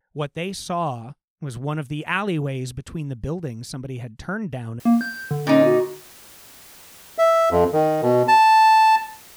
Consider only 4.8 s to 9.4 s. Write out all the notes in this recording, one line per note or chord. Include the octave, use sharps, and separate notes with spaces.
A#3
G6
D3
A#2 C#4 D#4
F#4
E5
F2
D#3
B2
A5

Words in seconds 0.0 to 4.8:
What they saw was one of the alleyways between the buildings somebody had turned down